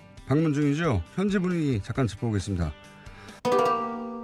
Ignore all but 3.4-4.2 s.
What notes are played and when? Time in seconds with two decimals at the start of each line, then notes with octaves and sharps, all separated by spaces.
3.45 B3
3.52 G4
3.58 A#3
3.65 G4